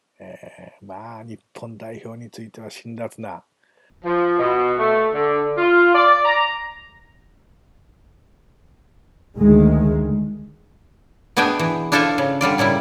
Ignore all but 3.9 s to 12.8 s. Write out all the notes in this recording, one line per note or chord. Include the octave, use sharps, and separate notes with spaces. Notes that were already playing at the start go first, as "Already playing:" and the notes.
F3
B2
A3
D3
F4
D5
A#5
D2 D#3 G#3
B2 B3 D4 G#4 E5 G5
E3
D4 E4 F4 A4 C5 E5
C#3
D3 G3 F4 D5
A#2 C#3 G3 E4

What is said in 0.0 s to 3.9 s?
えー、まあ、日本代表については辛辣な、